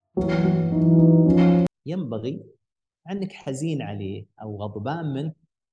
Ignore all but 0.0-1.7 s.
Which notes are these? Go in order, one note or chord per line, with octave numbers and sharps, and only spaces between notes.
E3 F#3
F#3
E3 D#4
D#4
F3 C#4